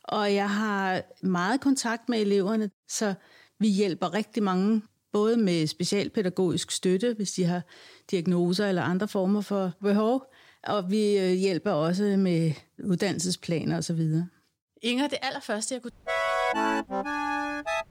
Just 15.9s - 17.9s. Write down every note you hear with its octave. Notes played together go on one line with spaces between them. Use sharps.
B4 C#5 E5 F#5 B5 C#6
A3 C#4 E4 A5 F#6
G3 C4
D4 G#5
E5 G#5 A5 D#6